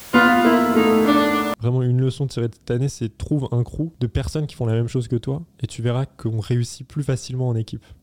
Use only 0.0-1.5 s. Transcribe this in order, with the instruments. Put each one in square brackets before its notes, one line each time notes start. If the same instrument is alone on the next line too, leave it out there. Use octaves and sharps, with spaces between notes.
[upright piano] B3 [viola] F4
[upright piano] A#3 [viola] E4
[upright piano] A3 [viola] D#4
[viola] D4